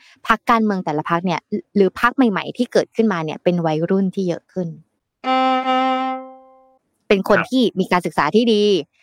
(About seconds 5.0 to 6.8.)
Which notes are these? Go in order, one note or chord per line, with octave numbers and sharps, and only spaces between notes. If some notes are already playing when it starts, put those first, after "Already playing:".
C4
C4